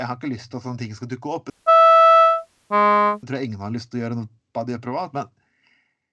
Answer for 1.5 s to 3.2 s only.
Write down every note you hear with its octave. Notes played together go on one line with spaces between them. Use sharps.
E5
G#3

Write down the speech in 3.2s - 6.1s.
Jeg tror ingen har lyst til å gjøre noe på det privat, men